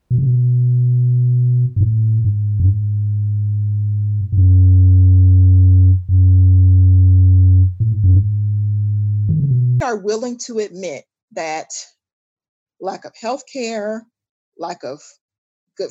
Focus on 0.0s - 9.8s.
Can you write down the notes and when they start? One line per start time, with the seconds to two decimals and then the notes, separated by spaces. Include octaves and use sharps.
0.11 B2
0.18 C#3
0.26 B2
1.76 G#2
1.81 A2
2.25 G#2
2.60 F#2
2.67 G#2
4.32 G#2
4.37 F#2
6.09 F#2
7.80 A2
7.92 G#2
8.04 F#2
8.15 G#2
9.29 D#3
9.40 C#3
9.51 B2